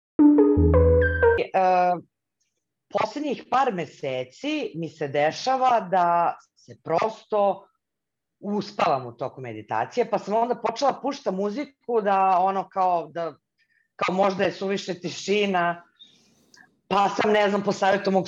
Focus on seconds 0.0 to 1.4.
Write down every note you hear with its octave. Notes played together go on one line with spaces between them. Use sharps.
D4
G#4
E2
B4
G6
A#4